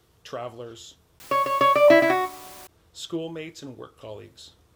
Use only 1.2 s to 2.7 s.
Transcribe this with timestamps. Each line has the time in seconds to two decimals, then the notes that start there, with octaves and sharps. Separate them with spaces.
1.31 C#5
1.46 C#5
1.61 C#5
1.75 D5
1.90 E4
2.02 E4
2.10 F#4